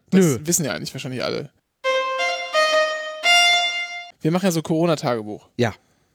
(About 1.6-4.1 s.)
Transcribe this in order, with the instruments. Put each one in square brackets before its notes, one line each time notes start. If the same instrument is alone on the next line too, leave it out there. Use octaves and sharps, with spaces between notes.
[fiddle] C5
F5
D#5
F5